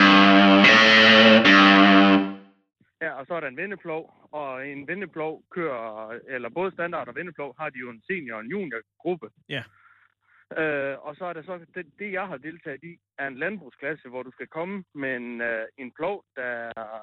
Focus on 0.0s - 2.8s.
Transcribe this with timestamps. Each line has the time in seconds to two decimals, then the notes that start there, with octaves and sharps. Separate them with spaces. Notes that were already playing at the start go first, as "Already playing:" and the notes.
Already playing: G2
0.64 B2
0.68 A2
1.45 G2